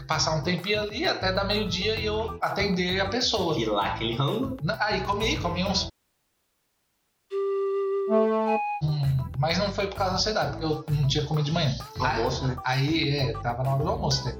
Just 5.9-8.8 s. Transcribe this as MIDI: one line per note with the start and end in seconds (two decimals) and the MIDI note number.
7.31 8.23 67
8.10 8.56 57
8.46 8.77 80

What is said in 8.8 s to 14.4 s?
Um, mas não foi por causa da ansiedade, porque eu não tinha comido de manhã. almoço, né? Aí, é, tava na hora do almoço, né?